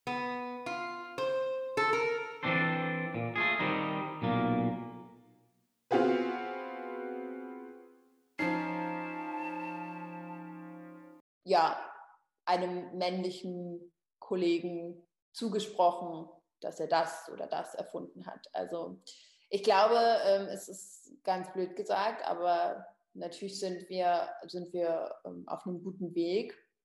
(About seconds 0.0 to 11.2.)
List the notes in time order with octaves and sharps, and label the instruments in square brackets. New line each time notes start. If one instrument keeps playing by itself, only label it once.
[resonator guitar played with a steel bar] B3
F4
C5
A4
A#4
[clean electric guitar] E3 G#3 C4 D4 A4 C5
A#2
A3 F4 G#4
D#3 G3 C4 D#4
B1 A#2 A#3
[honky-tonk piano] B3 C4 F4 F#4 G#4 B4
[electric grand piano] F3 C#4 [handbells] D#4 C7 [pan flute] A5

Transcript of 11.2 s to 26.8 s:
ja, einem männlichen Kollegen zugesprochen, dass er das oder das erfunden hat. Also ich glaube, ähm, es ist ganz blöd gesagt, aber natürlich sind wir, sind wir ähm, auf einem guten Weg,